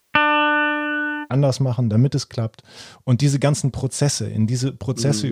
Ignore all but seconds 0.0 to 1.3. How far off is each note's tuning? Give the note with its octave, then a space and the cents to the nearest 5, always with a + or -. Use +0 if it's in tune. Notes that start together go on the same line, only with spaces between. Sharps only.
D4 +25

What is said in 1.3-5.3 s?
anders machen, damit es klappt? Und diese ganzen Prozesse, in diese Prozesse mhm.